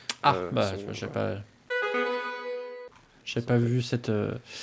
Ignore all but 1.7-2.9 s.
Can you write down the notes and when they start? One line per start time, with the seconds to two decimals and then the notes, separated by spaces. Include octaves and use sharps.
1.71 B4
1.82 G#4
1.94 B3
2.06 B4